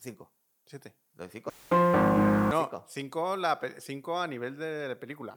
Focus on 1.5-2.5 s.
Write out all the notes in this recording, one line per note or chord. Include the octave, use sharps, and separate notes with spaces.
F3 C6
G#1
G#2